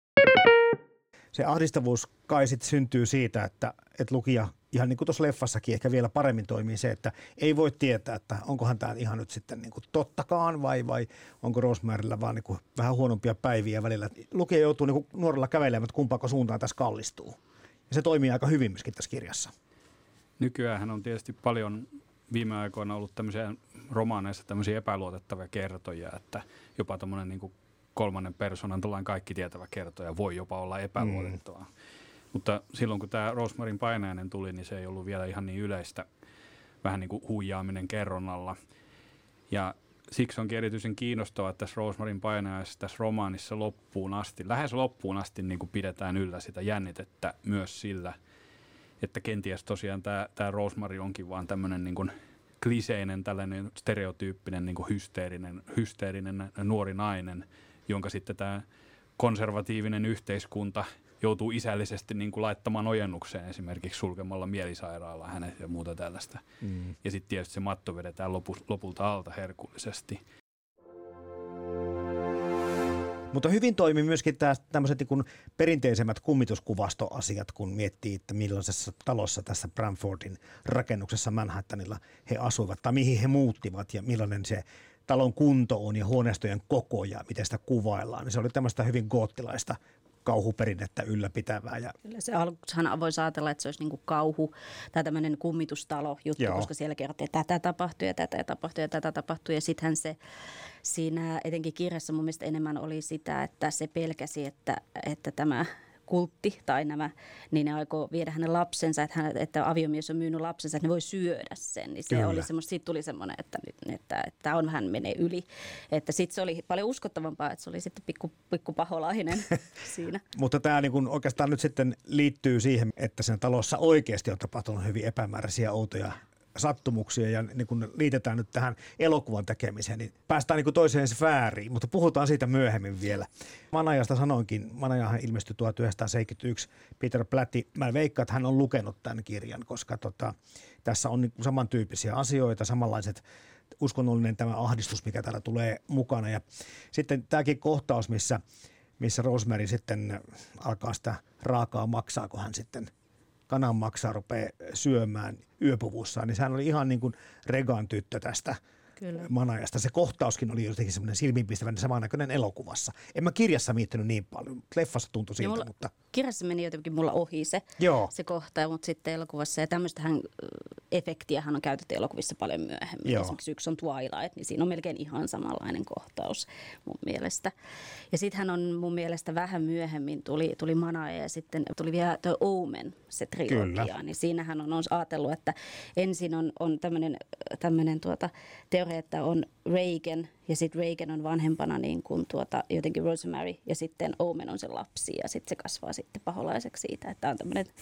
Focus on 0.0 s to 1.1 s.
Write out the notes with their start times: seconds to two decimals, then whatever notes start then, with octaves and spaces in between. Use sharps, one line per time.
0.17 C#5
0.27 C5
0.37 F#5
0.46 A#4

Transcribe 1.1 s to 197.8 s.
se ahdistavuus kai sitten syntyy siitä, että, että lukija, ihan niin kuin tuossa leffassakin ehkä vielä paremmin toimii se, että ei voi tietää, että onkohan tämä ihan nyt sitten niin kuin tottakaan vai, vai onko Rosemaryllä vaan niin kuin vähän huonompia päiviä välillä. Lukija joutuu niin kuin nuorella kävelemään, että kumpaako suuntaan tässä kallistuu. Ja se toimii aika hyvin myöskin tässä kirjassa. Nykyään on tietysti paljon viime aikoina ollut tämmöisiä romaaneissa tämmöisiä epäluotettavia kertoja, että jopa tämmöinen niin kolmannen persoonan tällainen kaikki tietävä kertoja voi jopa olla epäluotettavaa. Mm. Mutta silloin kun tämä Rosmarin painainen tuli, niin se ei ollut vielä ihan niin yleistä, vähän niin kuin huijaaminen kerronnalla. Ja siksi onkin erityisen kiinnostavaa, että tässä Rosmarin painajaisessa tässä romaanissa loppuun asti, lähes loppuun asti niin kuin pidetään yllä sitä jännitettä myös sillä– että kenties tosiaan tämä, tämä Rosemary onkin vaan tämmöinen niin kuin kliseinen, tällainen stereotyyppinen niin kuin hysteerinen, hysteerinen nuori nainen, jonka sitten tämä konservatiivinen yhteiskunta joutuu isällisesti niin kuin laittamaan ojennukseen esimerkiksi sulkemalla mielisairaala hänet ja muuta tällaista. Mm. Ja sitten tietysti se matto vedetään lopu, lopulta alta herkullisesti. Mutta hyvin toimi myöskin tämmöiset niin perinteisemmät kummituskuvastoasiat, kun miettii, että millaisessa talossa tässä Bramfordin rakennuksessa Manhattanilla he asuivat tai mihin he muuttivat ja millainen se talon kunto on ja huoneistojen koko ja miten sitä kuvaillaan. Niin se oli tämmöistä hyvin goottilaista kauhuperinnettä ylläpitävää. Ja... Kyllä se aluksihan voisi ajatella, että se olisi niin kuin kauhu tai tämmöinen kummitustalo juttu, Joo. koska siellä kerrottiin, että tätä tapahtui ja tätä tapahtui ja tätä tapahtui. Ja sittenhän se siinä etenkin kirjassa mun mielestä enemmän oli sitä, että se pelkäsi, että, että tämä kultti tai nämä, niin ne aikoo viedä hänen lapsensa, että, hän, että aviomies on myynyt lapsensa, että ne voi syödä sen. Niin se Kyllä. oli semmoista, siitä tuli semmoinen, että, nyt, että, että on vähän menee yli. Että sitten se oli paljon uskottavampaa, että se oli sitten pikku, pikku paholainen siinä. Mutta tämä niin kun oikeastaan nyt sitten liittyy siihen, että sen talossa oikeasti on tapahtunut hyvin epämääräisiä outoja sattumuksia ja niin kun liitetään nyt tähän elokuvan tekemiseen, niin päästään niin toiseen sfääriin, mutta puhutaan siitä myöhemmin vielä. Manajasta sanoinkin, Manajahan ilmestyi 1971, Peter Platti. Mä veikkaan, että hän on lukenut tämän kirjan, koska tota, tässä on niin samantyyppisiä asioita, samanlaiset uskonnollinen tämä ahdistus, mikä täällä tulee mukana. Ja sitten tämäkin kohtaus, missä, missä Rosemary sitten alkaa sitä raakaa maksaa, kun hän sitten kanan maksaa rupeaa syömään yöpuvussaan, niin sehän oli ihan niin kuin Regan tyttö tästä Kyllä. manajasta. Se kohtauskin oli jotenkin semmoinen silmiinpistävän samannäköinen elokuvassa. En mä kirjassa miettinyt niin paljon. Leffassa tuntui siltä, mulla, mutta... Kirjassa meni jotenkin mulla ohi se, Joo. se kohta, mutta sitten elokuvassa. Ja tämmöistähän efektiä on käytetty elokuvissa paljon myöhemmin. Joo. Esimerkiksi yksi on Twilight, niin siinä on melkein ihan samanlainen kohtaus mun mielestä. Ja sittenhän on mun mielestä vähän myöhemmin tuli, tuli Mana ja sitten tuli vielä The Omen, se trilogia. Kyllä. Niin siinähän on, on ajatellut, että ensin on, on tämmöinen, tämmöinen tuota, teoria, että on Reagan ja sitten Reagan on vanhempana niin kuin tuota, jotenkin Rosemary ja sitten Omen on se lapsi ja sitten se kasvaa sitten paholaiseksi siitä, että on tämmöinen